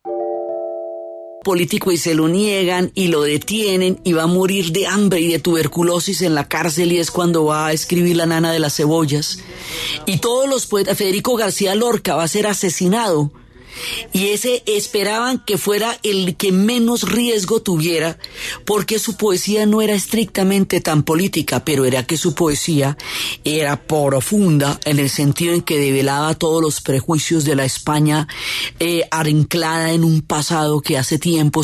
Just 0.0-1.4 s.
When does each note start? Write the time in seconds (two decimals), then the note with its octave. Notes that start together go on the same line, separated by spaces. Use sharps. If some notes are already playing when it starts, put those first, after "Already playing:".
0.05 F4 A4 D5 G5
0.20 F5
0.34 E5
0.49 E5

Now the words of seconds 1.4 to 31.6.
político y se lo niegan y lo detienen y va a morir de hambre y de tuberculosis en la cárcel y es cuando va a escribir La nana de las cebollas. Y todos los poetas, Federico García Lorca va a ser asesinado y ese esperaban que fuera el que menos riesgo tuviera, porque su poesía no era estrictamente tan política, pero era que su poesía era profunda en el sentido en que develaba todos los prejuicios de la España eh, en un pasado que hace tiempo